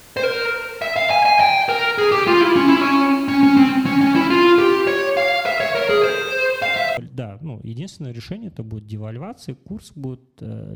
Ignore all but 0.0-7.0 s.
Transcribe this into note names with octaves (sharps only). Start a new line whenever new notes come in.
C5
A#4
E5
F5
G#5
G#5
G5
A#4
G#4
G4
F4
E4
C#4
E4
C#4
C#4
C#4
C4
C#4
C#4
E4
F4
G4
C#5
F5
E5
C#5
A#4
G#4
C5
F5
E5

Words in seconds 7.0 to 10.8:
да, ну, единственное решение это будет девальвация, курс будет э,